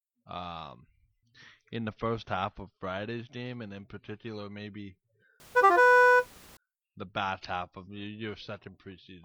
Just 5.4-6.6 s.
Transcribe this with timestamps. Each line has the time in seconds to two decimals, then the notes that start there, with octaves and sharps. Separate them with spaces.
5.56 B4
5.63 G4
5.70 F4
5.77 B4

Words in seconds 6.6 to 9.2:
the back half of your, your second preseason.